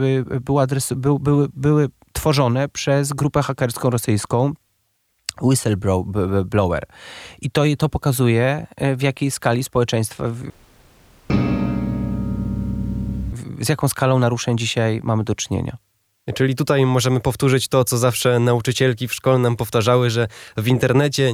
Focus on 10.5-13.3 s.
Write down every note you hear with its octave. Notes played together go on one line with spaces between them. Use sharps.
B1 G2 A#2 C#3